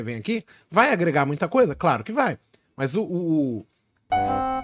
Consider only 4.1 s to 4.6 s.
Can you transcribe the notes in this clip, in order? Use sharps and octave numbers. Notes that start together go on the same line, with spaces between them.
G2 F#5
C4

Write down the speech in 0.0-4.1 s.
vem aqui. Vai agregar muita coisa? Claro que vai. Mas o, o,